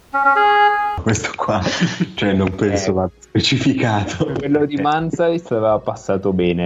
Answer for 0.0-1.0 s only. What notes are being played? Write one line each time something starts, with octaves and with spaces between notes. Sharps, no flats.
C#4
C#4
G#4